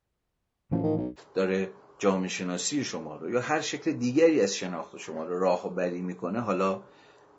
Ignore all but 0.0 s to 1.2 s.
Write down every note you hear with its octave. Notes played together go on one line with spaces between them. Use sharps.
F#1 A2 E3 F3
D#3
B1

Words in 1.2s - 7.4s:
داره جامعه شناسی شما رو یا هر شکل دیگری از شناخت شما رو راه و بری می‌کنه حالا